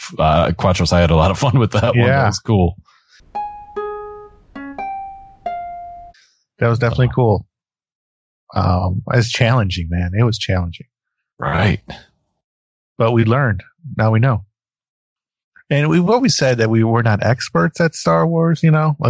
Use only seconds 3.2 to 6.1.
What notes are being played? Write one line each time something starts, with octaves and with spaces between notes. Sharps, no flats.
G#5
G#4
C#4
G5
F5